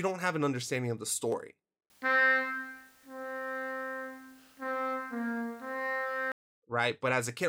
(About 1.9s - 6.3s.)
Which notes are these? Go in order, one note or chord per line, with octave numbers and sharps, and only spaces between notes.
C4
C4
C4
A#3
C4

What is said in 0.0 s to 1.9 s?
don't have an understanding of the story,